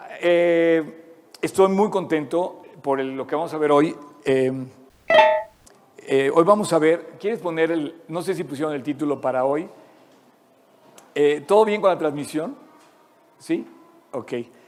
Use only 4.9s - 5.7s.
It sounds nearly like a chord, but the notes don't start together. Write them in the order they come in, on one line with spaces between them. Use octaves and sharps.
E5 D#5 A5